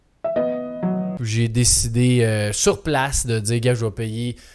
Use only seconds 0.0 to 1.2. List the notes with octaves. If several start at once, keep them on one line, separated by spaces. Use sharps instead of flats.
E5
B3 D#5
F#3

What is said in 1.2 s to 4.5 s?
J'ai décidé sur place de dire, gars, je vais payer